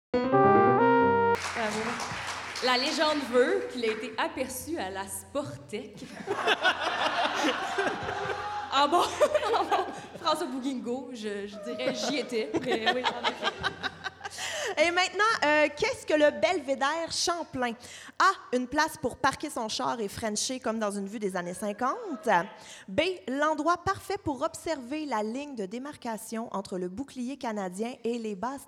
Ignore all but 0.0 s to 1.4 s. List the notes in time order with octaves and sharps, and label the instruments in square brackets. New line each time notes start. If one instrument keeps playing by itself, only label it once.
[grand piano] B3
C4
[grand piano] C#3 C#4 [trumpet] G4
[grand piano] G#2 G#3
A#2 A#3
B2 B3
[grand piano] C3 C4 [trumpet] A#4
[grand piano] G2 G3